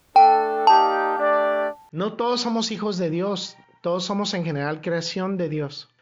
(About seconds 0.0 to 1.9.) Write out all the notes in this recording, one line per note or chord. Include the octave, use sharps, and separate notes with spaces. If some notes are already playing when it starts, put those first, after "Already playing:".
A3 D4 A4 G5
A#3 D#4 G4 D5 F5 A5
A3 D4 G4 D5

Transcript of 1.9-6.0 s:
No todos somos hijos de Dios, todos somos en general creación de Dios.